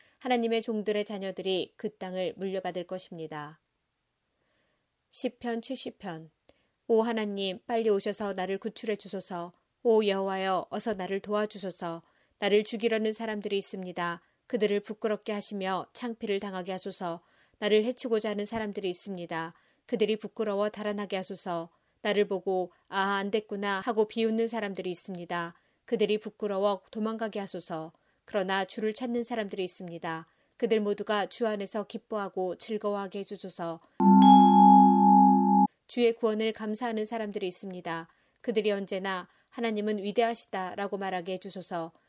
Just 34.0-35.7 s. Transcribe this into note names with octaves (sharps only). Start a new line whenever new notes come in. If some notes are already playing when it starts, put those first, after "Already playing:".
Already playing: G3 C4 F4 A5
G#5